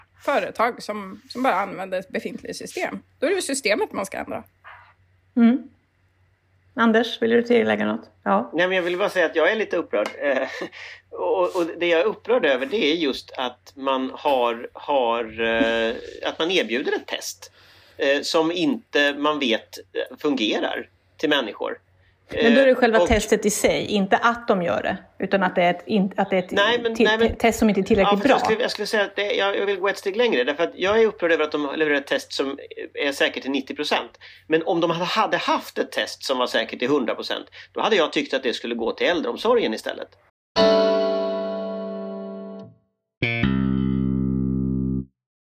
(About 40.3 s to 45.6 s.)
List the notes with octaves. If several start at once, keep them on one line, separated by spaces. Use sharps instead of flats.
G3 A3 C#4 D4 A4 B4
A#2
C2